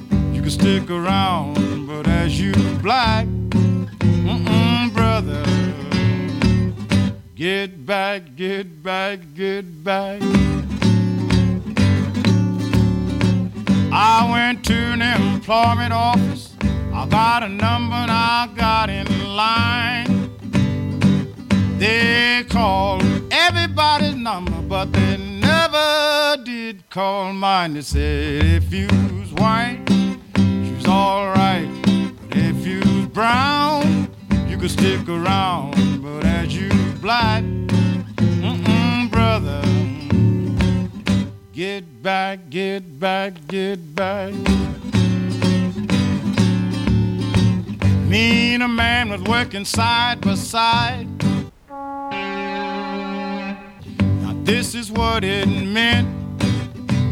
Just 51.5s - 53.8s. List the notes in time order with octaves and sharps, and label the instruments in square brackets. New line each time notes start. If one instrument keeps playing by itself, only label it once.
[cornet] C#4
[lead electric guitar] G3